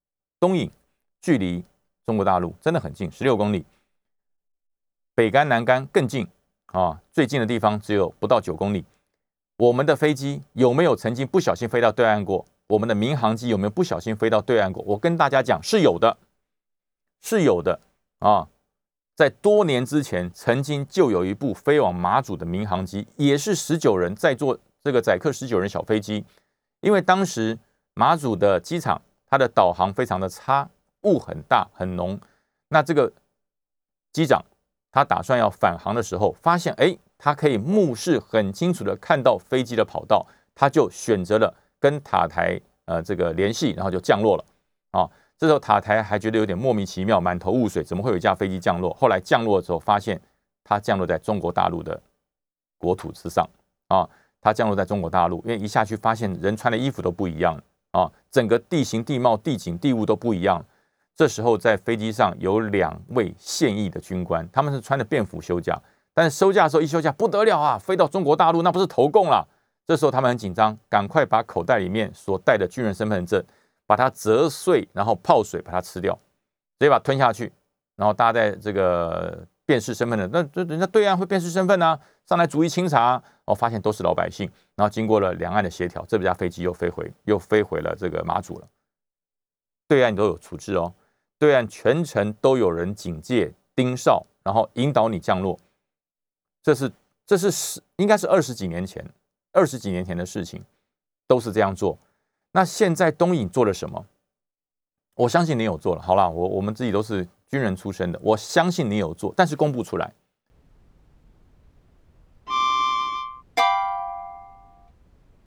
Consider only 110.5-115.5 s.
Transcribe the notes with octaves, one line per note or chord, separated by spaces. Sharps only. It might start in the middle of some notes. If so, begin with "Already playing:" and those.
C6 D6
F5 G5 B5 D6